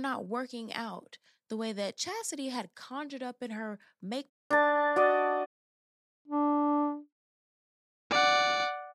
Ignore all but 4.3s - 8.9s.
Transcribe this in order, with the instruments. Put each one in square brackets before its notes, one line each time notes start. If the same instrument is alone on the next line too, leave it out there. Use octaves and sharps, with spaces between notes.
[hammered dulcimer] D4 A5
F#4 D5 D#5
[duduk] D4
[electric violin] D5 F#5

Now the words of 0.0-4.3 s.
not working out the way that Chastity had conjured up in her make